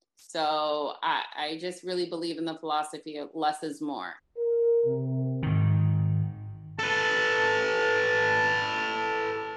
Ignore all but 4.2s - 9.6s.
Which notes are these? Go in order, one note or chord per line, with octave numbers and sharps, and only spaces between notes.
A#4
C3
G#2 D#3
A4 B4 A5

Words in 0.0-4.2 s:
so I, I just really believe in the philosophy of less is more.